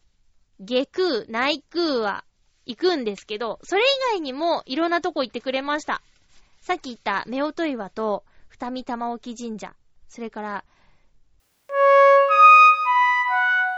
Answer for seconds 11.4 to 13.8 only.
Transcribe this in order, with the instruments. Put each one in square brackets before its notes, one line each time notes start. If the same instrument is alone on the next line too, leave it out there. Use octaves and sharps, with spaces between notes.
[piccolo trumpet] C#5
D#6
B5
F#5